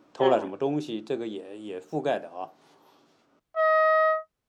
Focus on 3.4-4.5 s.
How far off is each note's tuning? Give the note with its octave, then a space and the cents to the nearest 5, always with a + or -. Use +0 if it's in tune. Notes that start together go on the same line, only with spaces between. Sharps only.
D#5 +25